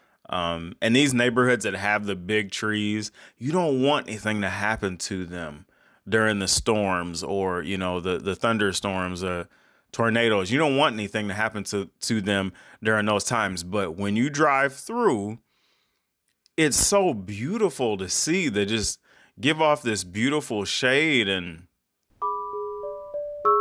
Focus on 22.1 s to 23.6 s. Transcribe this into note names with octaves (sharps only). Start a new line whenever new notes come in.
G#4 B5 D6
G#4
D5
D5
G#4 C#6 E6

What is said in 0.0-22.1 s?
Um, and these neighborhoods that have the big trees, you don't want anything to happen to them during the storms or you know the the thunderstorms. Uh, tornadoes. You don't want anything to happen to to them during those times, but when you drive through, it's so beautiful to see. They just give off this beautiful shade and